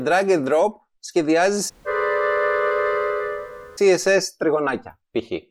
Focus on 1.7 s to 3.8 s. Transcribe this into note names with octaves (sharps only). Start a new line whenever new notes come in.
G#4 A4 B4 C5 D5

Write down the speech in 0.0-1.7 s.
drag and drop σχεδιάζει